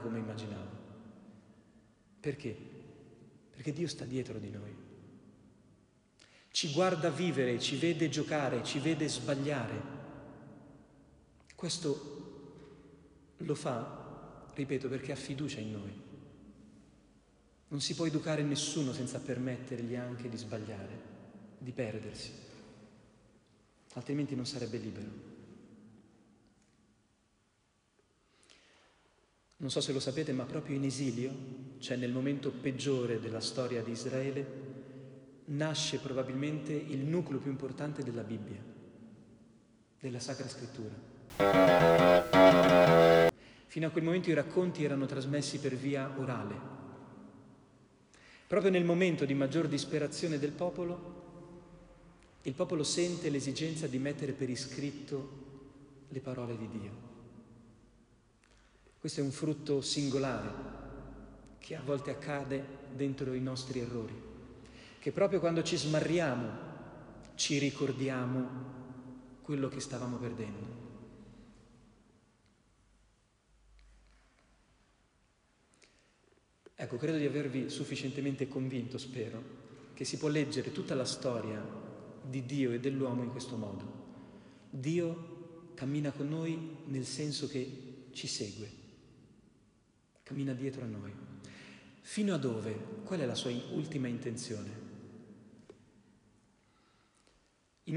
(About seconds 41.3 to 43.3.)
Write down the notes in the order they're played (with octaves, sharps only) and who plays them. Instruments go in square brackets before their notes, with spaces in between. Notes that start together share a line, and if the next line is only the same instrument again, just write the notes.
[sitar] G2
F#2
F2
E2
F2
F#2
F2
F#2
F2
E2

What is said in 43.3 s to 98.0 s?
Fino a quel momento i racconti erano trasmessi per via orale. Proprio nel momento di maggior disperazione del popolo, il popolo sente l'esigenza di mettere per iscritto le parole di Dio. Questo è un frutto singolare che a volte accade dentro i nostri errori, che proprio quando ci smarriamo ci ricordiamo quello che stavamo perdendo. Ecco, credo di avervi sufficientemente convinto, spero, che si può leggere tutta la storia di Dio e dell'uomo in questo modo. Dio cammina con noi nel senso che ci segue, cammina dietro a noi. Fino a dove? Qual è la sua ultima intenzione? In